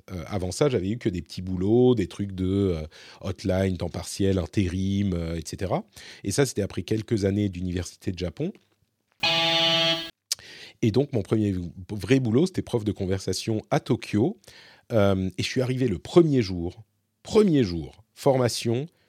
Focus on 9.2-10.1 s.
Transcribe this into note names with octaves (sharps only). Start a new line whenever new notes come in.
E4 G#5